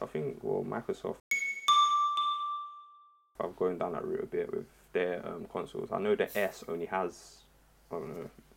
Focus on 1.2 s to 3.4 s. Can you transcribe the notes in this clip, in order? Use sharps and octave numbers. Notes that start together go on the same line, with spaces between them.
C#7
D6
D6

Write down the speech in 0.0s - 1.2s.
I think well Microsoft